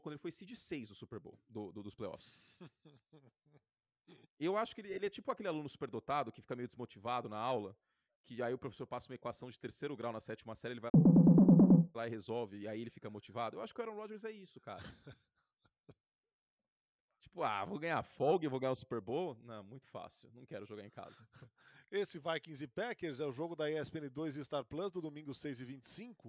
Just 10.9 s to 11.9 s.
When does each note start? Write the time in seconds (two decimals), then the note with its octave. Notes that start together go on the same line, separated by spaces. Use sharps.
10.94 D3
11.05 E3
11.16 E3
11.27 E3
11.38 F#3
11.49 E3
11.59 F#3
11.70 E3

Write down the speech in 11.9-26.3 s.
lá e resolve, e aí ele fica motivado. Eu acho que o Aaron Rodgers é isso, cara. tipo, ah, vou ganhar folga e vou ganhar o Super Bowl? Não, muito fácil. Não quero jogar em casa. Esse Vikings e Packers é o jogo da ESPN 2 e Star Plus do domingo 6 e 25.